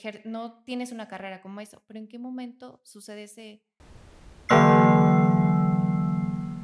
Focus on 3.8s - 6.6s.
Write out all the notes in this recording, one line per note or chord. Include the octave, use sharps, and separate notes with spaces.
D3 E3 F#3 A#3 E6 C7